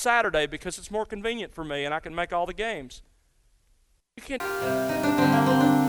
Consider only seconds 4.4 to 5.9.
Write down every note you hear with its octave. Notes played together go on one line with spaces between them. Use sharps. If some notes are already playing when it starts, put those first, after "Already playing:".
Already playing: F4 G4 A#4
C3 G3
D#4
D4
D3 G3 C4
A#3
C4
D4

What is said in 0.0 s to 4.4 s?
Saturday because it's more convenient for me and I can make all the games. You can't